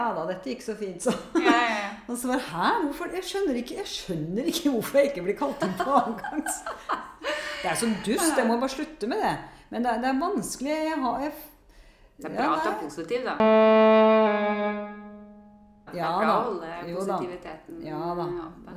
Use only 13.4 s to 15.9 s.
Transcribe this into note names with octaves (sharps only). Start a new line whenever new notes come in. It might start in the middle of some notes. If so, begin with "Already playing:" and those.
Already playing: A3
G#3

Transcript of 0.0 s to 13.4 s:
Ja da, dette gikk så fint, så. Ja, ja, ja. Og så bare Hæ? Hvorfor? Jeg skjønner ikke, jeg skjønner ikke hvorfor jeg ikke blir kalt inn på avgangs. Det er så dust. Jeg må bare slutte med det. Men det det er vanskelig. Jeg har jeg, Det er Ja, bra at du er positiv, da.